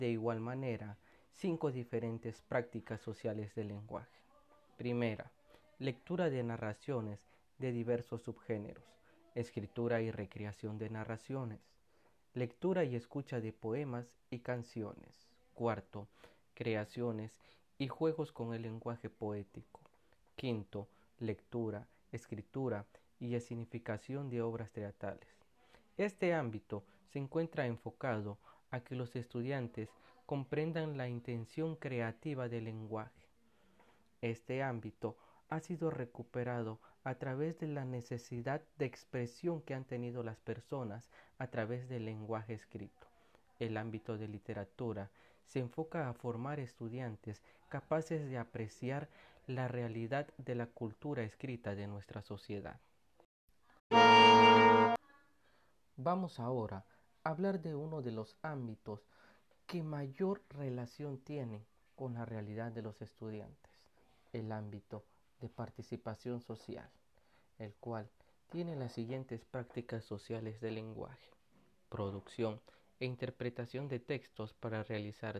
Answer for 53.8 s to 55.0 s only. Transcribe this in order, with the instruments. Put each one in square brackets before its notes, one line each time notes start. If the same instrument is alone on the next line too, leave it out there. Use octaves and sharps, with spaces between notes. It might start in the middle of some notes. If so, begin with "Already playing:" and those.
[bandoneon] A2 A#3 [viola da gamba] A#4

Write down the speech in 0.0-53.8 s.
de igual manera cinco diferentes prácticas sociales del lenguaje. Primera, lectura de narraciones de diversos subgéneros, escritura y recreación de narraciones, lectura y escucha de poemas y canciones. Cuarto, creaciones y juegos con el lenguaje poético. Quinto, lectura, escritura y escenificación de obras teatrales. Este ámbito se encuentra enfocado a que los estudiantes comprendan la intención creativa del lenguaje. Este ámbito ha sido recuperado a través de la necesidad de expresión que han tenido las personas a través del lenguaje escrito. El ámbito de literatura se enfoca a formar estudiantes capaces de apreciar la realidad de la cultura escrita de nuestra sociedad.